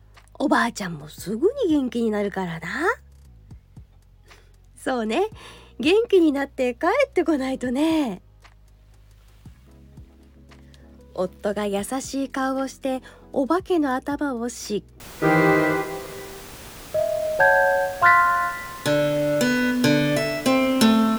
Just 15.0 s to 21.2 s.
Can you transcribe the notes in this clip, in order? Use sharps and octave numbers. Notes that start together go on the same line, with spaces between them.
D#3 E3 G4 B4 C5
D#5 E5
C#5 F#5 A5 G6 G#6
F5 C6 F6 F#6 A6 B6
D3
B3
D3
E5
C4
A3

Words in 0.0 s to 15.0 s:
おばあちゃんもすぐに元気になるからな。そうね。元気になって帰ってこないとね。夫が優しい顔をしてお化けの頭をし